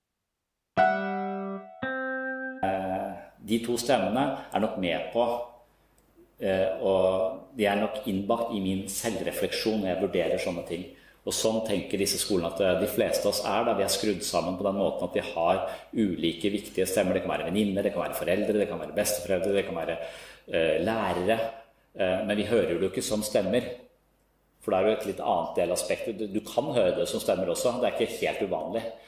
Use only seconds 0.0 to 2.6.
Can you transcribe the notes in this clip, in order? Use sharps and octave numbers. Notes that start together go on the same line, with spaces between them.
G3 E5 F#5 F#6
C4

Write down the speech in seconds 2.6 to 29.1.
de to stemmene, er nok med på og de er nok innbakt i min selvrefleksjon når jeg vurderer sånne ting. Og Sånn tenker disse skolene at eh, de fleste av oss er. da Vi er skrudd sammen på den måten at vi har ulike viktige stemmer. Det kan være venninner, det kan være foreldre, det kan være besteforeldre, det kan være uh, lærere. Uh, men vi hører det jo ikke som stemmer. For det er jo et litt annet del aspekt. Du, du, kan høre det som stemmer også, det er ikke helt uvanlig.